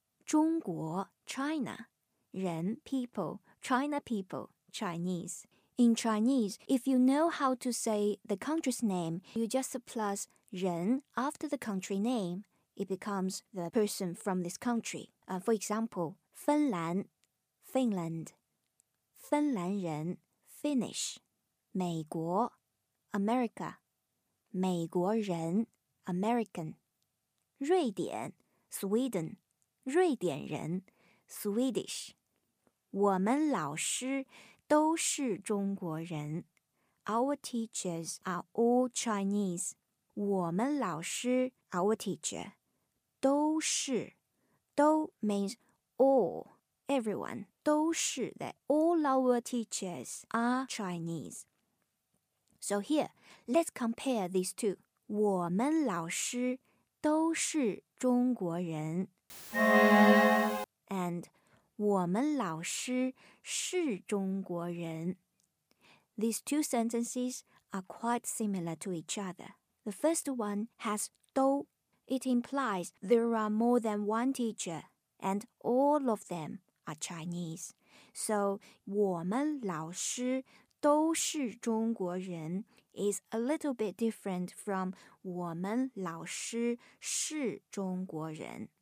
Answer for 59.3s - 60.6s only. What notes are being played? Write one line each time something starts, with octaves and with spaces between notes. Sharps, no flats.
G#3 A3 G#4 C5 F#5 A#6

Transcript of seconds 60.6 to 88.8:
and 我们老师是中国人。These two sentences are quite similar to each other. The first one has 都. It implies there are more than one teacher, and all of them are Chinese. So 我们老师 都是中国人 is a little bit different from 我们老师是中国人。